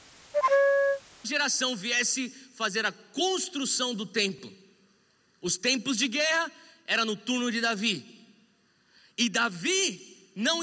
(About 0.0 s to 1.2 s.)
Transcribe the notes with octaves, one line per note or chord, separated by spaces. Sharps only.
D5
C6
C#5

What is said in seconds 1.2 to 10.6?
geração viesse fazer a construção do templo. Os templos de guerra era no turno de Davi. E Davi, não